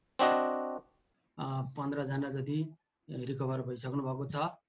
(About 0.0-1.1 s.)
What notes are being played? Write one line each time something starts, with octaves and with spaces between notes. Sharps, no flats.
C4 D4 F#4 D#5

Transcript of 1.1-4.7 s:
पन्ध्रजना जति रिकभर भइसक्नु भएको छ